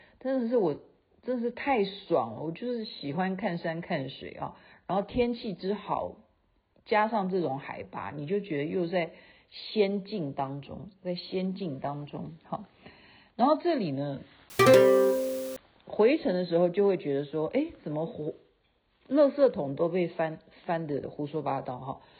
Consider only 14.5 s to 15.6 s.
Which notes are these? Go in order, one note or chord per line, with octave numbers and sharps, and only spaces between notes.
G4
C4
G3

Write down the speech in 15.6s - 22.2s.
回程的时候就会觉得说，哎，怎么胡，垃圾桶都被翻翻的胡说八道哈，